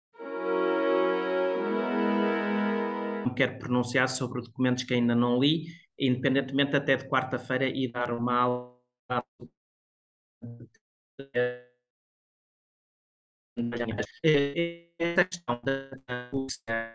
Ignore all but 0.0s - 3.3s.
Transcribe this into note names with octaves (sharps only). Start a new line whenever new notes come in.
F#3 C#4 E4 A#4
G#3 B3 E4 A#4